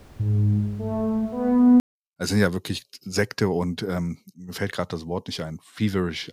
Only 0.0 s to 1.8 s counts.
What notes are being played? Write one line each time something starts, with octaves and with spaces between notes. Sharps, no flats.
G#2
A3
B3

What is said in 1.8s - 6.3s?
es sind ja wirklich Sekte und ähm, mir fällt gerade das Wort nicht ein, feverish,